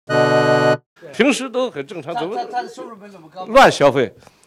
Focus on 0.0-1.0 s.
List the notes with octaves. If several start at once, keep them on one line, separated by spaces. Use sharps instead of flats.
B2 D3 D#5 F#6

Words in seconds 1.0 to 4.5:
平时都很正常，怎么。乱消费？